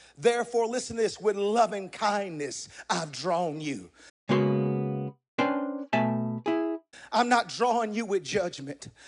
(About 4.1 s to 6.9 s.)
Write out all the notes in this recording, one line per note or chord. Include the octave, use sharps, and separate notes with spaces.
C#3 G#3 A#3 B3 F#4 C6
C#4 D4 B4 C5 G5 A5
B2 A3 E5 G#5 A5
E4 G#4